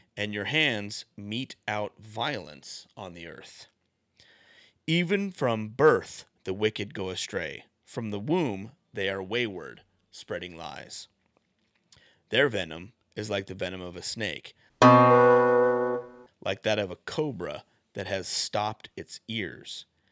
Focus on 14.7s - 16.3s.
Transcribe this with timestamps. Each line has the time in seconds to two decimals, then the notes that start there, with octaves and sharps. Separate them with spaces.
14.82 B2 C4
15.09 B4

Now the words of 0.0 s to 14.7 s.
and your hands mete out violence on the earth. Even from birth the wicked go astray. From the womb they are wayward, spreading lies. Their venom is like the venom of a snake,